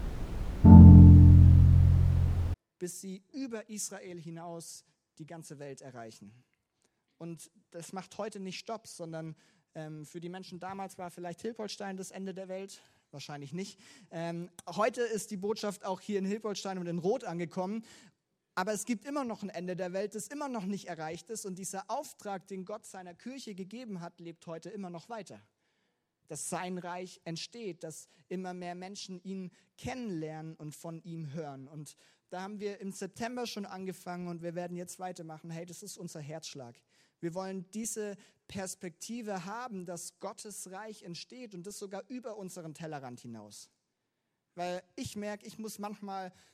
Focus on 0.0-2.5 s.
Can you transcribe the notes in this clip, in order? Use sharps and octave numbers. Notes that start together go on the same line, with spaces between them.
F1 A3 D4